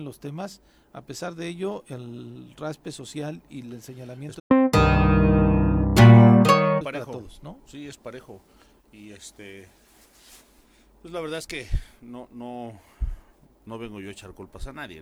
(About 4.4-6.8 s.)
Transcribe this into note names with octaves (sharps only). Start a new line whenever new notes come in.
C4
C2 G2 D#3
A#2 G3 F#4
D#3 C#5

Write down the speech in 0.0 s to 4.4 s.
los temas, a pesar de ello, el raspe social y el señalamiento